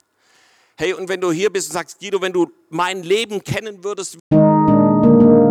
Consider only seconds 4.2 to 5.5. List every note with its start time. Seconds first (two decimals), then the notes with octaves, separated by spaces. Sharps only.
4.31 D#3 G#3 D#4
4.68 A#2 G#3 D4
5.03 D3 G#3 A#3
5.20 A#3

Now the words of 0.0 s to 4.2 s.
Hey, und wenn du hier bist und sagst, Guido, wenn du mein Leben kennen würdest,